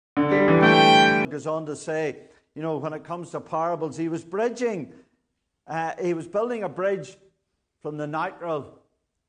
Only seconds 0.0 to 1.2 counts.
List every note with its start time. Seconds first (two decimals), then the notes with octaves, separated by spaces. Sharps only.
0.17 D3
0.31 G3
0.48 E3
0.62 A3 G5